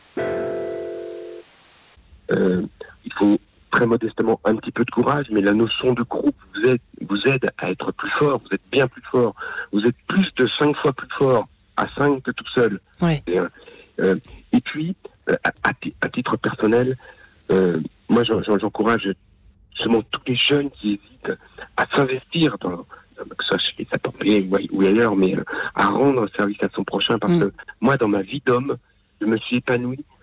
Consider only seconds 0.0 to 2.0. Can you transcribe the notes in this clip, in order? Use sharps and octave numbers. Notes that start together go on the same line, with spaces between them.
F4 G4 A4 B4 C5 E5